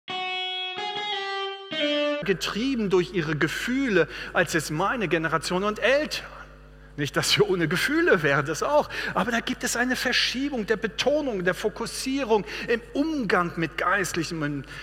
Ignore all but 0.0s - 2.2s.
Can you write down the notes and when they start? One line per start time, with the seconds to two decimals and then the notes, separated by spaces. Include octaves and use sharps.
0.10 F#4
0.78 G#4
0.97 G#4
1.12 G4
1.72 D#4
1.80 D4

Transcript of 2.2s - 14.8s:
getrieben durch ihre Gefühle, als es meine Generation und älter. Nicht, dass wir ohne Gefühle wären, das auch. Aber da gibt es eine Verschiebung der Betonung, der Fokussierung im Umgang mit Geistlichem